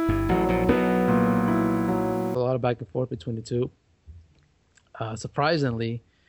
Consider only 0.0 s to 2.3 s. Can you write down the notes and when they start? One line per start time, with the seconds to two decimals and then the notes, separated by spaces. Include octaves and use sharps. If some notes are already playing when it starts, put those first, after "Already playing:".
Already playing: E4
0.08 G1 G2
0.29 A1 A2 F#3
0.49 A#1 A#2
0.68 B1 B2 B3
1.08 A#2
1.48 E4
1.88 F#3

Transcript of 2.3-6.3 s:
A lot of back and forth between the two. Uh, surprisingly,